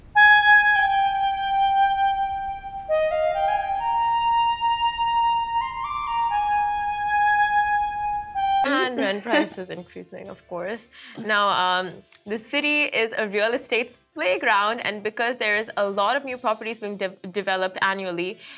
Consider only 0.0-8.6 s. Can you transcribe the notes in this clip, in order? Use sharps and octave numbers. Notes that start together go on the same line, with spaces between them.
G#5
G#5
G5
D#5
F5
G5
G#5
G5
A#5
A#5
C6
D6
A#5
G#5
G5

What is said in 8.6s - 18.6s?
And rent prices increasing, of course. Now, um, the city is a real estate playground, and because there is a lot of new properties being de developed annually,